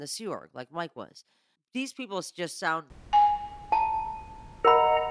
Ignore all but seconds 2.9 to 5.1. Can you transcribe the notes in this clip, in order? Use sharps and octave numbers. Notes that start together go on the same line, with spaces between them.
G#5
A5 A#5
A#4 D#5 F#5 A#5 B5